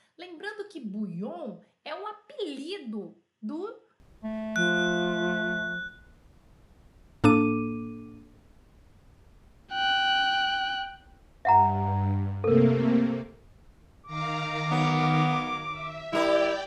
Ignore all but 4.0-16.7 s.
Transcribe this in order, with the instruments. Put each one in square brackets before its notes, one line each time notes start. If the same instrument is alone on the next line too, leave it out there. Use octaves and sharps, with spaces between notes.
[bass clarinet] A3
[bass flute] F3 [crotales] F#6
[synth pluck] A2 A#3 D4 A4 D6 D#7
[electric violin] G5 F#6
[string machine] G2 [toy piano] E5 F#5 A#5
[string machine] C3 A3 A#3 [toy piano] A4 A#4
[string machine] D#3 F5 A#5 [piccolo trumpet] D6
[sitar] F#3 [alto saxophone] B3
[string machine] E5
[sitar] G3 G4 A#4 [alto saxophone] E4 [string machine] D5 G5